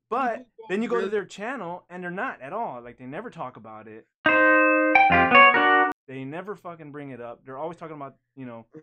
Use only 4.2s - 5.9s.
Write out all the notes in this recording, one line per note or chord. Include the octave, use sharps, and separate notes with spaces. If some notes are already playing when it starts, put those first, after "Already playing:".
D#4 C5
G5
F2 F4 G4
B3 C#5
D4 F#4 A#4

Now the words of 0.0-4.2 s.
But then you go to their channel and they're not at all. Like they never talk about it.